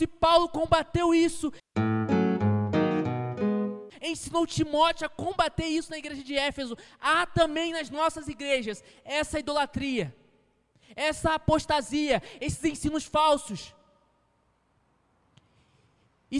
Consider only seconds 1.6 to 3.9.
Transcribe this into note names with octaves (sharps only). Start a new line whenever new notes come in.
A2
F#3 A3 C#4
G#2
D#3 F#3 A#3 D#4
B2
G#3 B3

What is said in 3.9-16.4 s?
ensinou Timóteo a combater isso na igreja de Éfeso, há também nas nossas igrejas essa idolatria essa apostasia, esses ensinos falsos. E